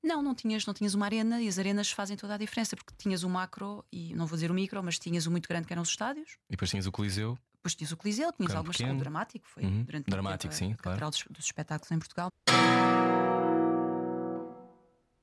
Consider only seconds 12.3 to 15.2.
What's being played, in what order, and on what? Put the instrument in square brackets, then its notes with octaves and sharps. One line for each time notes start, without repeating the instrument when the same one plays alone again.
[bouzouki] B2 E3 F#3 A#3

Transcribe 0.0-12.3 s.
Não, não tinhas, não tinhas uma arena e as arenas fazem toda a diferença, porque tinhas o macro e não vou dizer o micro, mas tinhas o muito grande que eram os estádios. E depois tinhas o Coliseu. Depois tinhas o Coliseu, tinhas Campo algumas pequeno. o dramático, foi Uhum. durante Dramático, tempo, sim, a claro. dos, dos espetáculos em Portugal.